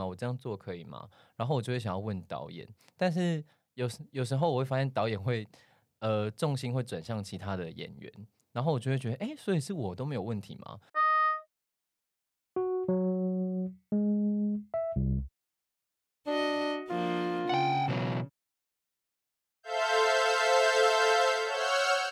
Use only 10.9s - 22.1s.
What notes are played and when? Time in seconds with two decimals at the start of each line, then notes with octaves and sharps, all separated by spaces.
10.96 D#5
12.56 F#4
12.89 F#3
13.92 G#3
14.74 E5
14.96 C2
16.27 D4 F#4 D#5
16.90 F3 A#3 D4 F4
17.49 C#3 F#5 G5
17.88 B2 E3 F#3
19.63 A4 C5 E5 F5 G6
21.45 C#5 F#5 E6 F6 G6